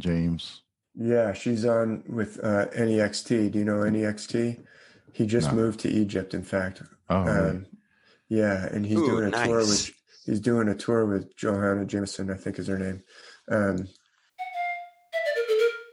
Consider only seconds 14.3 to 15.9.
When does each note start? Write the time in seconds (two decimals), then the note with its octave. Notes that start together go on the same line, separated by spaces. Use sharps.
14.39 F#5
14.54 F5
15.13 E5
15.25 D5
15.36 A#4
15.48 A4
15.59 A#4